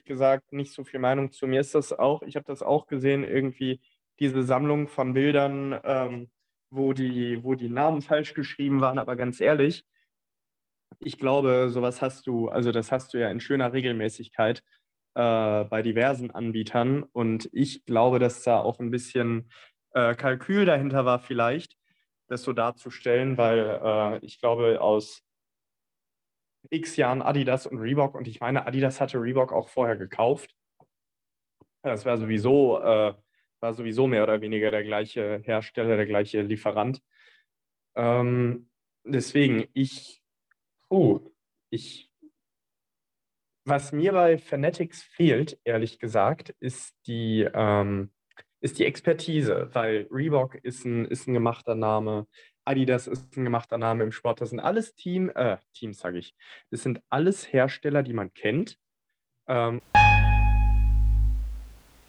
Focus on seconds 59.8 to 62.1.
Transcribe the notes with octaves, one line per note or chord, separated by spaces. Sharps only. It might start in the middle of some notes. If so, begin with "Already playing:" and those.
G#1 G#5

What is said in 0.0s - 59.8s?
gesagt nicht so viel Meinung zu. Mir ist das auch, ich habe das auch gesehen, irgendwie diese Sammlung von Bildern, ähm, wo, die, wo die Namen falsch geschrieben waren, aber ganz ehrlich, ich glaube, sowas hast du, also das hast du ja in schöner Regelmäßigkeit äh, bei diversen Anbietern und ich glaube, dass da auch ein bisschen äh, Kalkül dahinter war vielleicht, das so darzustellen, weil äh, ich glaube, aus x Jahren Adidas und Reebok und ich meine, Adidas hatte Reebok auch vorher gekauft. Das war sowieso, äh, war sowieso mehr oder weniger der gleiche Hersteller, der gleiche Lieferant. Ähm, deswegen, ich, oh, ich, was mir bei Fanatics fehlt, ehrlich gesagt, ist die, ähm, ist die Expertise, weil Reebok ist ein, ist ein gemachter Name, Adidas ist ein gemachter Name im Sport. Das sind alles Team, äh, Teams, sage ich. Das sind alles Hersteller, die man kennt. Ähm,